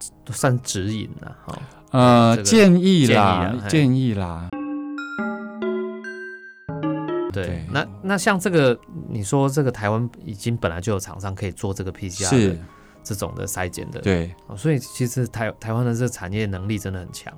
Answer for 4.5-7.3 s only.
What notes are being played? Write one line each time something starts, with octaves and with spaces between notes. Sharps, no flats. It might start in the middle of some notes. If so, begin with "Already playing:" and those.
D4
F6
A3
F#4
G6
D#3
D#4
F4